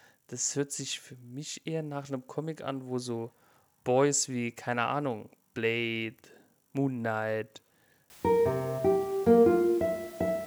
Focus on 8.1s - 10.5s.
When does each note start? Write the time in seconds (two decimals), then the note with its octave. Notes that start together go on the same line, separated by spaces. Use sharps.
8.25 A#4
8.45 C3
8.84 G4
9.26 A#3
9.46 F4
9.81 E5
10.20 E5